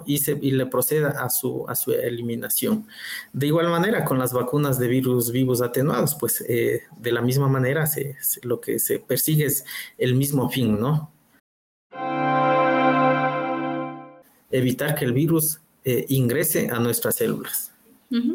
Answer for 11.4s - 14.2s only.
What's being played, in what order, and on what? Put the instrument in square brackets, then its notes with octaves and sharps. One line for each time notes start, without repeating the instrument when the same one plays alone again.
[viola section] D3 C4 E4 C5 F5 G5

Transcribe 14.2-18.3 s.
Evitar que el virus ingrese a nuestras células.